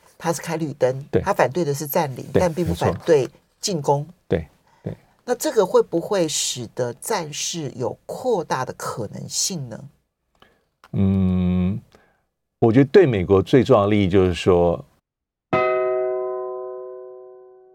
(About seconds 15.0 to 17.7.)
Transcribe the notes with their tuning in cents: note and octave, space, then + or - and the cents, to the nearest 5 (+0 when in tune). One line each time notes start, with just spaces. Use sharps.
F#4 +20 C5 -45 D#5 +30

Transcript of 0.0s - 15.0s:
他是开绿灯，对，他反对的是占领，但并不反对进攻。对对。那这个会不会使得战事有扩大的可能性呢？嗯，我觉得对美国最重要的利益就是说，